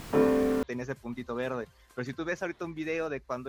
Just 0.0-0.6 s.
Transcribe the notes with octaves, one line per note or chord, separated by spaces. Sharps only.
G2 D3 A3 C4